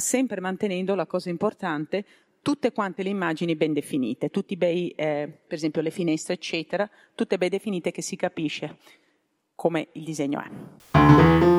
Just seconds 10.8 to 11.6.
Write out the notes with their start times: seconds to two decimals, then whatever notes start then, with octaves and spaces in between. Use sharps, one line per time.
10.94 D2 D3
11.09 D3
11.18 E2 E3
11.41 F3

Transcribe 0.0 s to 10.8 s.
sempre mantenendo la cosa importante, tutte quante le immagini ben definite, tutti bei, eh, per esempio le finestre, eccetera, tutte ben definite che si capisce come il disegno è.